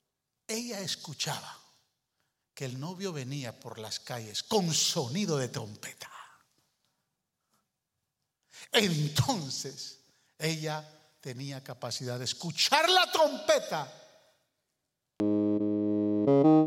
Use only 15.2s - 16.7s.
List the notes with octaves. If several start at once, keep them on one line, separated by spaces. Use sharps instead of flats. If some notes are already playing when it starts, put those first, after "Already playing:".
Already playing: G#2
G#2
C#3
D#3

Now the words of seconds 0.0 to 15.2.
ella escuchaba que el novio venía por las calles con sonido de trompeta. Entonces ella tenía capacidad de escuchar la trompeta.